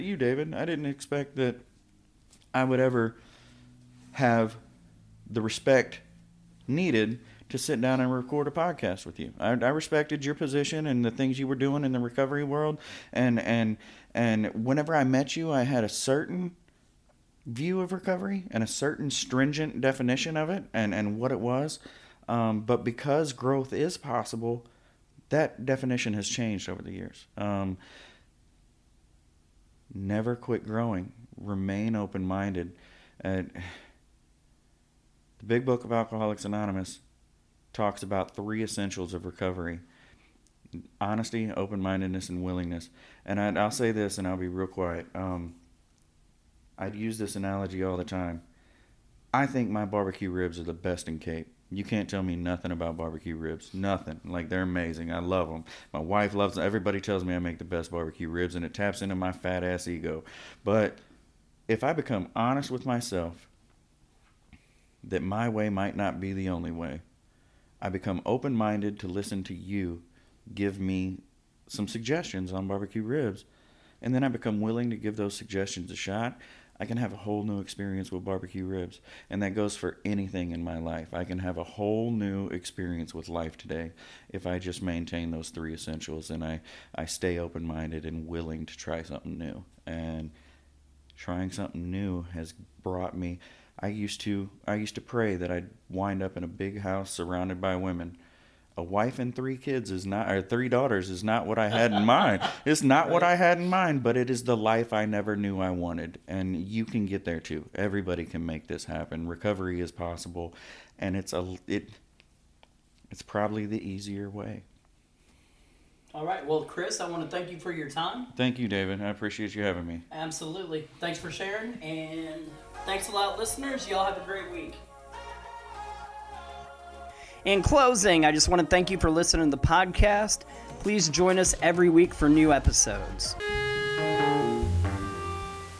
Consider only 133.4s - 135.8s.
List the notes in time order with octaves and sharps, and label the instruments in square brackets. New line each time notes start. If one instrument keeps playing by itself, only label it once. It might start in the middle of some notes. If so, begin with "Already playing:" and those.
Already playing: [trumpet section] G#4
[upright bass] D3
C3
D3
D#3
C3
D3
A#2
F2
[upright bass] G2 [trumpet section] G4
[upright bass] G2
F2
F2